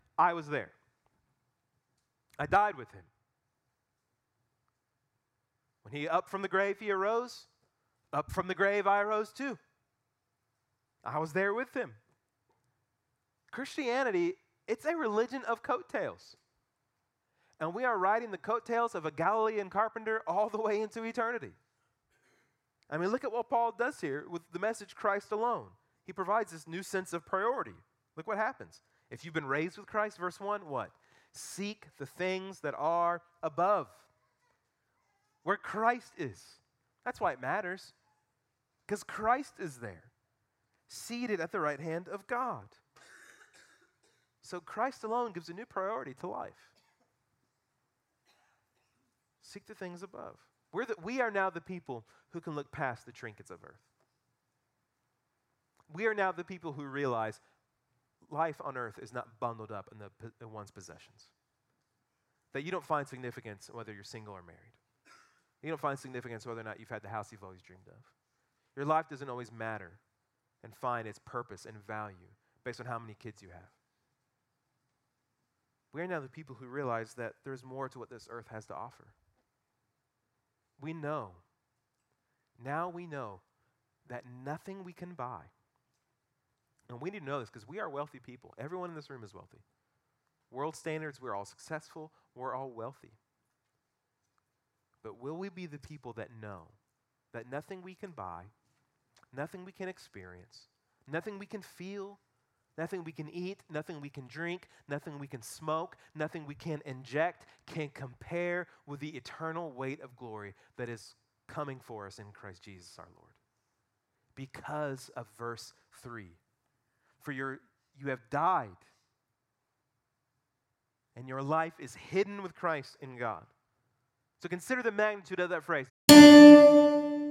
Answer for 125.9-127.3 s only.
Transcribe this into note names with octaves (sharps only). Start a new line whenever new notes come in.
D4